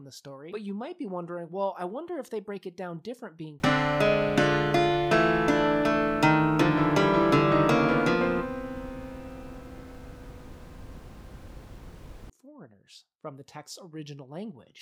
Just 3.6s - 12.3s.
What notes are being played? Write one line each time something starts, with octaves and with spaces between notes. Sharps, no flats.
D3 C4 D4
G#3
D3 D4 F4
F4
E3 A3 E4
D4
A3
D#3
D3 F3 F4
E3 E4
E3 G3 E4
E3 E4
D3
D#3 D#4
C#3 A#3 C#4
B3
F3 B3
C4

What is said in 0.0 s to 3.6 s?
the story. But you might be wondering, well, I wonder if they break it down different being